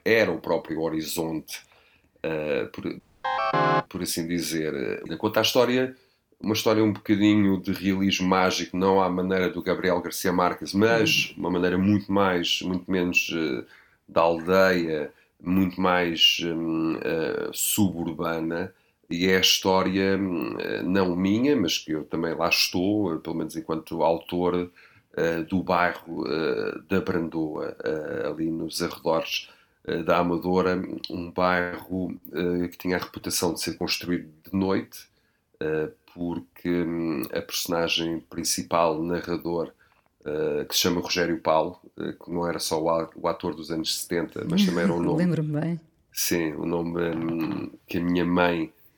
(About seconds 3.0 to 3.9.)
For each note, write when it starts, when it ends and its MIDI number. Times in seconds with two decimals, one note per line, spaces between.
3.24 3.38 72
3.24 3.38 79
3.24 3.38 80
3.24 3.38 82
3.38 3.51 73
3.38 3.51 76
3.38 3.51 79
3.38 3.51 86
3.53 3.80 50
3.53 3.80 52
3.53 3.80 60
3.53 3.80 66
3.53 3.80 68
3.53 3.80 72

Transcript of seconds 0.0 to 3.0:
era o próprio horizonte, uh, por,